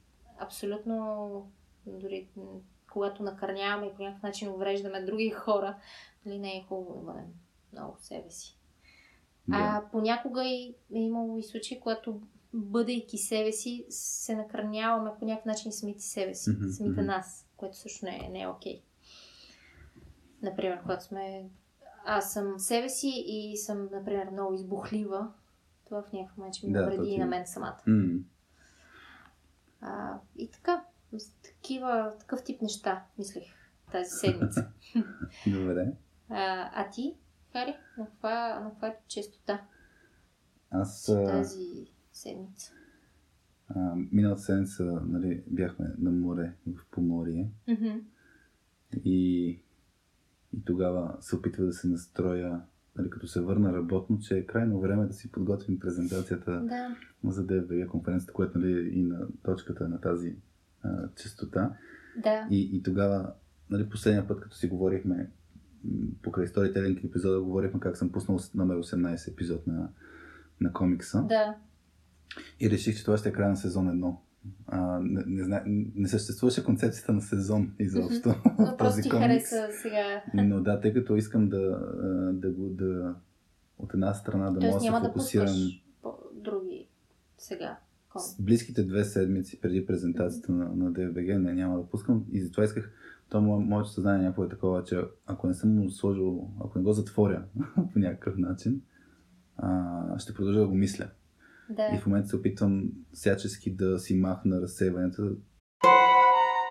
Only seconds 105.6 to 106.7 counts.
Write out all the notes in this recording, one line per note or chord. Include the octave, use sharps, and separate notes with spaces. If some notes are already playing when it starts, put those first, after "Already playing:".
C5 F#5 B5
A#5